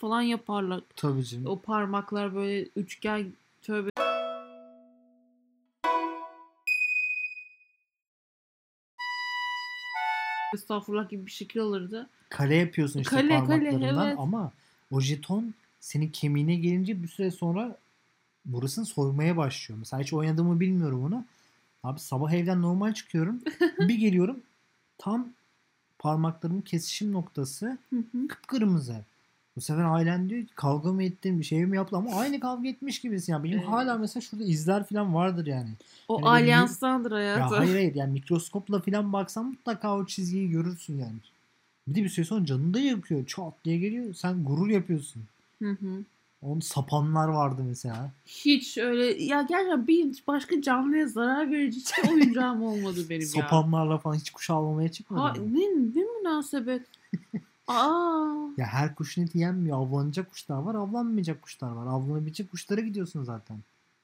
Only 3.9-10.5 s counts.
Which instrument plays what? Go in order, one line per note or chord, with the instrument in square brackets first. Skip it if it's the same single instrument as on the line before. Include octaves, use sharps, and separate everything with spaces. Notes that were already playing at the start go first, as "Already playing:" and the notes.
[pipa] B3 C#5 E5
E4 F#4 B4
[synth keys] D#7
[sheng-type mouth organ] B5
[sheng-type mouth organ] F#5 [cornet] A5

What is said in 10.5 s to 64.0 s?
estağfurullah gibi bir şekil alırdı. Kale yapıyorsun işte Kale, kale, parmaklarından evet. ama o jeton senin kemiğine gelince bir süre sonra burasını soymaya başlıyor. Mesela hiç oynadığımı bilmiyorum onu. Abi sabah evden normal çıkıyorum. bir geliyorum tam parmaklarımın kesişim noktası kıpkırmızı. Bu sefer ailen diyor ki kavga mı ettin bir şey mi yaptın ama aynı kavga etmiş gibisin ya. Benim Evet. hala mesela şurada izler falan vardır yani. O Yani alyanstandır Ya hayatım. hayır hayır yani mikroskopla falan baksan mutlaka o çizgiyi görürsün yani. Bir de bir süre sonra canını da yakıyor. Çat diye geliyor. Sen gurur yapıyorsun. Hı hı. Onun sapanlar vardı mesela. Hiç öyle ya gerçekten bir başka canlıya zarar verici hiçbir oyuncağım olmadı benim ya. Sapanlarla falan hiç kuş avlamaya çıkmadın Ha, ne, ne münasebet. Aa, Ya her kuşun eti yenmiyor. Avlanacak kuşlar var, avlanmayacak kuşlar var. Avlanabilecek kuşlara gidiyorsun zaten.